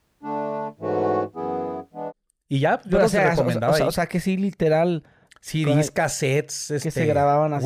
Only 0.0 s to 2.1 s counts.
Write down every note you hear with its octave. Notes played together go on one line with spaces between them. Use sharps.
D3 A3 D4
G#2 E3 A3 C#4 F#4
F#2 E3 B3 E4 G#4
E3 G#3 B3 D4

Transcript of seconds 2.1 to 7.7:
Y ya, yo Pero, o los sea, recomendaba o sea, ahí. o sea, que sí, literal. CDs, cassettes, este, se grababan así.